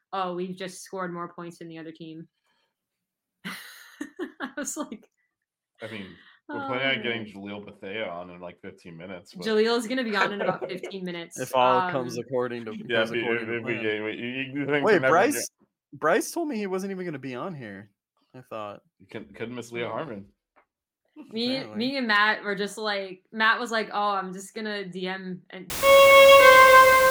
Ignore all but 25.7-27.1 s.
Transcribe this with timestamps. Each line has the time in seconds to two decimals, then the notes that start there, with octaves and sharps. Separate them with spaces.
25.83 C#5
26.13 C#5
26.42 C5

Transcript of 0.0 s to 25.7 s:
"Oh, we've just scored more points than the other team." I was like, I mean, we're planning on getting. Jalil Bethea on in like 15 minutes. but- is gonna be on in about 15 minutes. If all comes Um, according to Yeah, goes if we, according to if we, plan. you- you Wait, we're never Bryce. Bryce told me he wasn't even going to be on here. I thought. get- couldn't, couldn't miss Leah Harmon. me Apparently. me and Matt were just like Matt was like, "Oh, I'm just gonna DM and